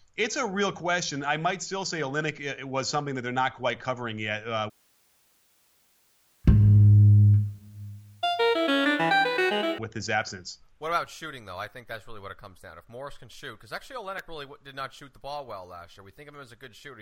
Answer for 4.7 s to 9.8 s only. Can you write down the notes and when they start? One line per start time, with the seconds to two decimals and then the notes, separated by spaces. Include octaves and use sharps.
6.47 G#2
8.23 F5
8.39 A#4
8.55 E4
8.68 C#4
8.86 D4
9.00 E3
9.11 G5
9.25 B4
9.38 F#4
9.51 G#3
9.63 E4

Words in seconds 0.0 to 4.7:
it's a real question. I might still say Olynyk uh, was something that they're not quite covering yet uh,